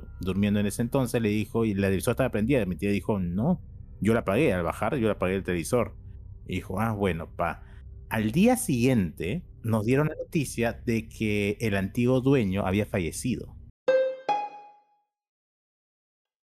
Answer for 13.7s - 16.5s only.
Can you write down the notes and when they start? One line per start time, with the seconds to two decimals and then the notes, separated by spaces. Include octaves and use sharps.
13.88 C5
14.29 G#5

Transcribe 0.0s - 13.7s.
durmiendo en ese entonces, le dijo, y la televisor estaba prendida. Mi tía dijo, no, yo la apagué, al bajar yo la apagué el televisor. Y dijo, ah, bueno, pa. Al día siguiente nos dieron la noticia de que el antiguo dueño había fallecido.